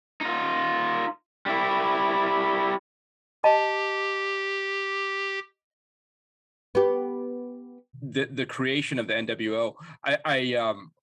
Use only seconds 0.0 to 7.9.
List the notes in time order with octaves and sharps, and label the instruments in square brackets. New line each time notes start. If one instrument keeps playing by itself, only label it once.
[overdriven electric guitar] D#4 F4
G3 E4
[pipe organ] G4 [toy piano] D#5 A5
[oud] B3 G4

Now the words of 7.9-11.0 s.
the the creation of the NWO. I, I um